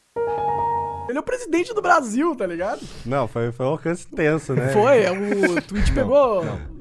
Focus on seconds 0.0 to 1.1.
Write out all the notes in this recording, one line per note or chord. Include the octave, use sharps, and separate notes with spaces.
A#4
G#5
G#5
A#5
A#5